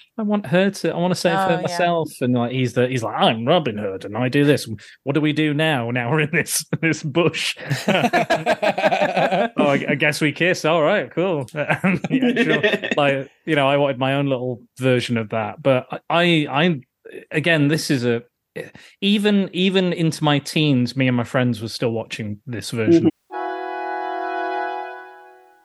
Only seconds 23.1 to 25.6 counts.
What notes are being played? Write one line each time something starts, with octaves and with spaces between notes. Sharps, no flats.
E4 F#4 B4 E5 F5 G#5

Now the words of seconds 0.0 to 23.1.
I want her to, I want to save Oh, her yeah. myself. And like he's the, he's like, I'm Robin Hood and I do this. What do we do now? Now we're in this this bush. oh, I, I guess we kiss. All right, cool. yeah, sure like you know i wanted my own little version of that but i i again this is a even even into my teens me and my friends were still watching this version Mhm.